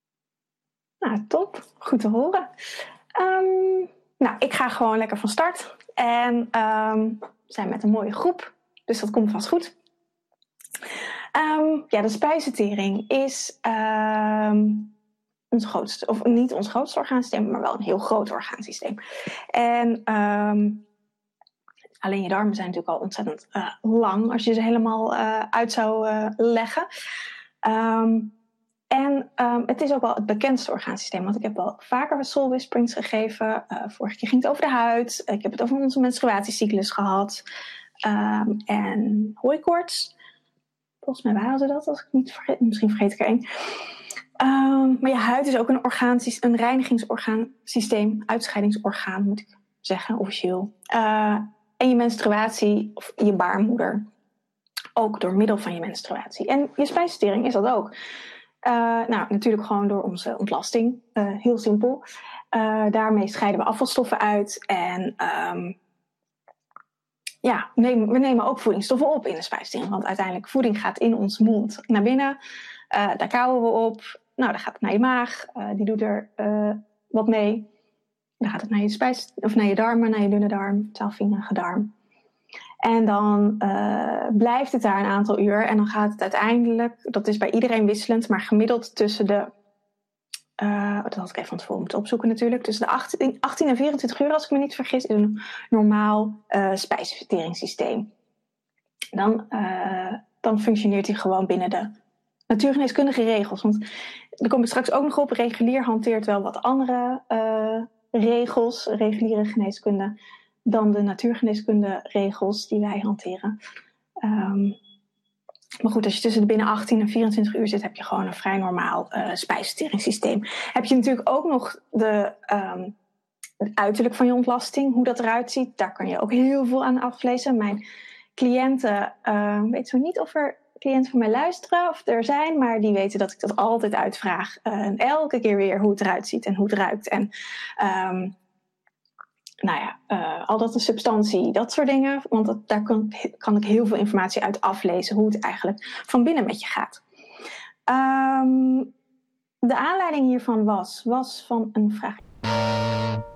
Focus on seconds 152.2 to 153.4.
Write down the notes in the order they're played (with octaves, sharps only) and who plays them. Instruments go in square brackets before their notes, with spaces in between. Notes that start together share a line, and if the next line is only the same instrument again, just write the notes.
[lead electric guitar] A2 [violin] A#4 D5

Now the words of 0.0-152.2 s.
Nou, top. Goed te horen. Um, nou, ik ga gewoon lekker van start. En um, we zijn met een mooie groep, dus dat komt vast goed. Um, ja, de spijsvertering is ons grootste, of niet ons grootste orgaansysteem, maar wel een heel groot orgaansysteem. En um, alleen je darmen zijn natuurlijk al ontzettend uh, lang als je ze helemaal uh, uit zou uh, leggen. Um, en um, het is ook wel het bekendste orgaansysteem. Want ik heb wel vaker soul whisperings gegeven. vorige keer ging het over de huid. Ik heb het over onze menstruatiecyclus gehad. Um, en hooikoorts. Volgens mij waren ze dat, als ik niet vergeet. Misschien vergeet ik er één. Maar je huid is ook een, orgaansysteem, een reinigingsorgaansysteem, uitscheidingsorgaan moet ik zeggen, officieel. Uh, en je menstruatie, of je baarmoeder. Ook door middel van je menstruatie. En je spijsvertering is dat ook. Uh, nou, natuurlijk gewoon door onze ontlasting. Uh, heel simpel. daarmee scheiden we afvalstoffen uit. En um, ja, we nemen, ook voedingsstoffen op in de spijsvertering. Want uiteindelijk voeding gaat in ons mond naar binnen. daar kauwen we op. Nou, dan gaat naar je maag. die doet er wat mee. Dan gaat het naar je spijs, of naar je darmen, naar je dunne darm, twaalfvingerige darm. En dan uh, blijft het daar een aantal uur. En dan gaat het uiteindelijk, dat is bij iedereen wisselend, maar gemiddeld tussen de. Uh, dat had ik even van tevoren moeten opzoeken natuurlijk. Tussen de 18, 18 en 24 uur, als ik me niet vergis, is een normaal uh, spijsverteringssysteem. Dan, dan functioneert hij gewoon binnen de natuurgeneeskundige regels. Want er komen straks ook nog op. Regulier hanteert wel wat andere regels, reguliere geneeskunde, dan de natuurgeneeskunde regels die wij hanteren. Um, maar goed, als je tussen de binnen 18 en 24 uur zit, heb je gewoon een vrij normaal uh, spijsverteringssysteem. Heb je natuurlijk ook nog de, um, het uiterlijk van je ontlasting, hoe dat eruit ziet. Daar kan je ook heel veel aan aflezen. Mijn cliënten uh, weet zo niet of er cliënten van mij luisteren of er zijn, maar die weten dat ik dat altijd uitvraag. Uh, en elke keer weer hoe het eruit ziet en hoe het ruikt. En um, nou ja, uh, al dat de substantie, dat soort dingen. Want daar kan, kan ik heel veel informatie uit aflezen hoe het eigenlijk van binnen met je gaat. Um, de aanleiding hiervan was, was van een vraag.